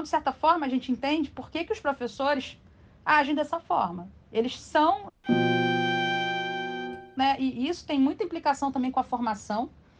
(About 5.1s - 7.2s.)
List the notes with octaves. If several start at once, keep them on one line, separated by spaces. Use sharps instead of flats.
B2 F3 G5